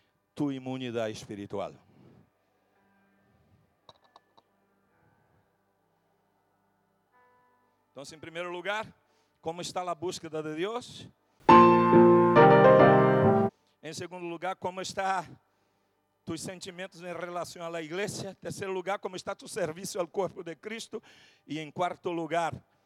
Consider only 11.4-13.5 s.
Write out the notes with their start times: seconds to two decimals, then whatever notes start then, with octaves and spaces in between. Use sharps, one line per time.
11.49 A#2 F3 A5 C6
11.93 A#2 F3
12.36 C3 D#3 G3 A#4 D5
12.50 A#4 D5
12.64 C5 D#5
12.79 C3 D#3 G3 D5 F5
13.22 A2 G3